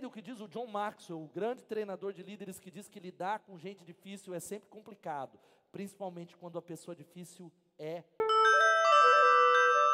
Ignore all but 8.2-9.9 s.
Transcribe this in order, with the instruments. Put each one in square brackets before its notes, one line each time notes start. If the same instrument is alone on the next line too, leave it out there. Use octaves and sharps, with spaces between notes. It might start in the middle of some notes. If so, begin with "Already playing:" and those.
Already playing: [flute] A4
[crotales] E6
G6
[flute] D5
[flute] E5 [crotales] G6
[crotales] D6
[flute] D5 [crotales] E6
[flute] B4
D5
B4
[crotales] G6
[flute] D5